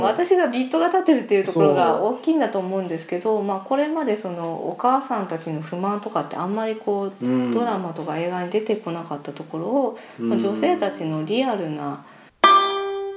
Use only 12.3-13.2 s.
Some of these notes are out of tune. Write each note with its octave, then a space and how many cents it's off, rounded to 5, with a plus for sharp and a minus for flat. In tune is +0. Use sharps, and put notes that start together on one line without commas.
G4 +10